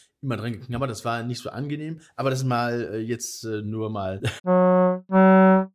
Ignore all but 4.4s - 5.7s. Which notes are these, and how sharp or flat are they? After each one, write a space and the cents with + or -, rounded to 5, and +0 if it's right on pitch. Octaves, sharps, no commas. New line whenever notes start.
F#3 -25
F#3 +40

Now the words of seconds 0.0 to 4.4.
immer dran geknabbert. Das war nicht so angenehm. Aber das ist mal äh, jetzt äh, nur mal